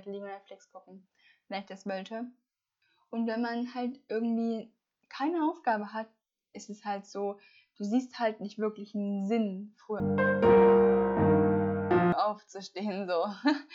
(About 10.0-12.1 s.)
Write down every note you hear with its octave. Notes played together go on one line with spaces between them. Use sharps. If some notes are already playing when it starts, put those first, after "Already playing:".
Already playing: G2 D3 G3 A#3
C5
C2 A#2 G3 A#3 A#4
G2 D#3 A#3
A#2 F3